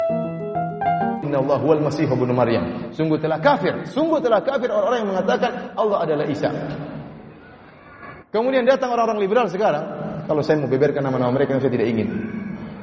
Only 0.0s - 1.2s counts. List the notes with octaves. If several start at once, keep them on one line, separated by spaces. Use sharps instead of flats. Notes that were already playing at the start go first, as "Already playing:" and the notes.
Already playing: E5
E3 A#3
E3
G#3
E3 F5
G#3
G5
E3 F5
G3 A#3 G5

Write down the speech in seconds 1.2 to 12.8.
inna Allah huwal masih ibnu Maryam. Sungguh telah kafir, sungguh telah kafir orang-orang yang mengatakan Allah adalah Isa. Kemudian datang orang-orang liberal sekarang, kalau saya mau beberkan nama-nama mereka yang saya tidak ingin.